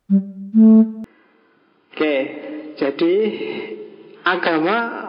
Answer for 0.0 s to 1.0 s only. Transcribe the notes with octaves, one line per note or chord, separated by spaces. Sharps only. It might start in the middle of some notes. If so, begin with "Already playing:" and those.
G3
A3